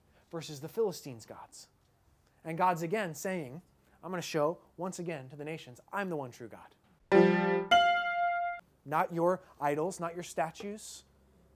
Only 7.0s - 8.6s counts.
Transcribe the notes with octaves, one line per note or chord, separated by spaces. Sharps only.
F3 G3
F5 F#7